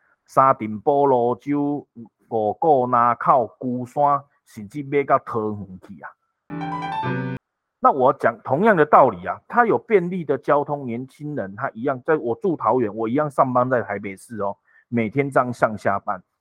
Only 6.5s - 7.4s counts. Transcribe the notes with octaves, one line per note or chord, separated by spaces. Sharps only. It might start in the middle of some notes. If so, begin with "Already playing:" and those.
Already playing: E2 D3 G3
G5
B5
G5
A5
C3 F#3 B3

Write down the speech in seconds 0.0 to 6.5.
沙顶菠萝就五个那靠孤山，甚至买到桃园去啊。